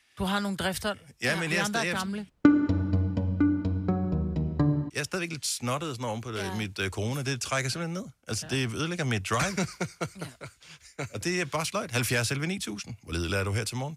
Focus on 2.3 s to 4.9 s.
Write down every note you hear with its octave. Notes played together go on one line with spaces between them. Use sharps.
D4
F#2
F#2
F#2
D4
F#2
F#3
D#2
D#2
D3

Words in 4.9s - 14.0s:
jeg er stadigvæk lidt snottet sådan oven på det, Ja. mit uh, corona. Det trækker simpelthen ned. Altså, ja. det ødelægger mit drive. og det er bare sløjt. 70 11 9000. Hvor leder er du her til morgen?